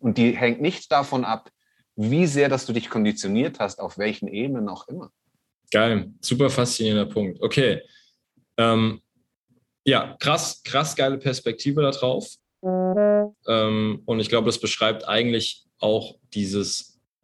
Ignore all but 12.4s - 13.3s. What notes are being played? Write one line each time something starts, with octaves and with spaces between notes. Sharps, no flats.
F#3
G#3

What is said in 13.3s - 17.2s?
Ähm, und ich glaube, das beschreibt eigentlich auch dieses